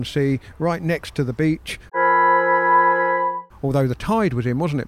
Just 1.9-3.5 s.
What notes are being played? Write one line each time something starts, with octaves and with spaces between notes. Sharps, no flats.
F3 A4 A#4 C5 G#5 B5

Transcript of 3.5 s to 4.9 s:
Although the tide was in, wasn't it?